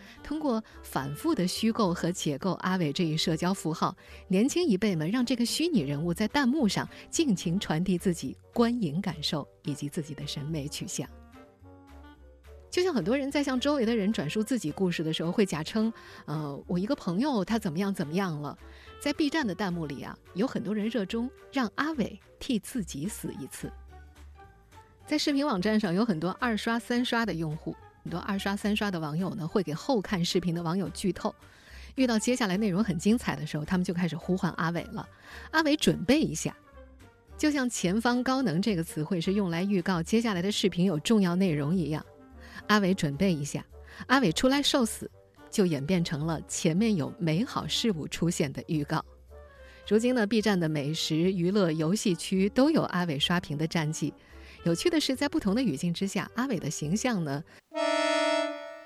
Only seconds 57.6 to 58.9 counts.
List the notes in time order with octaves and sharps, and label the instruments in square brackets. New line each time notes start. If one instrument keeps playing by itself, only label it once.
[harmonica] D4 D#4 E5